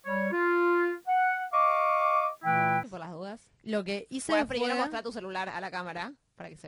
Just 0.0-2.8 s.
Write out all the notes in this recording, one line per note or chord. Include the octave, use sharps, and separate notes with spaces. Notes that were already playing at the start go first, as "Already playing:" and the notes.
G3 C#5
F4
F#5
D#5 F5 C#6 D6
A#2 E3 A3 E4 B4 G5